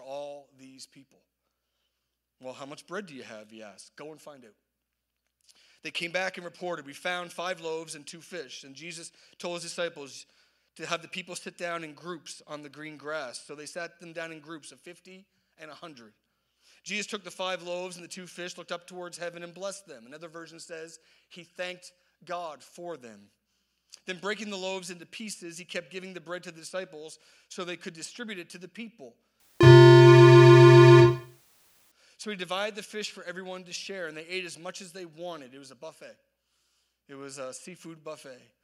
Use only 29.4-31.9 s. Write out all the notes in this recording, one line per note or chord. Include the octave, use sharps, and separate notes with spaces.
C3 F4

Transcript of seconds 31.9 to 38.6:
So he divided the fish for everyone to share, and they ate as much as they wanted. It was a buffet, it was a seafood buffet